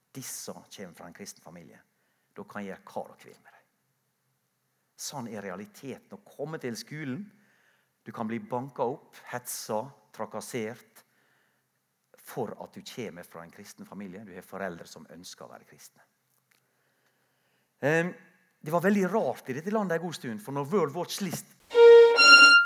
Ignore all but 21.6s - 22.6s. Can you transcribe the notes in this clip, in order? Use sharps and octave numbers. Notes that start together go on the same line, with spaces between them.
A#4
F6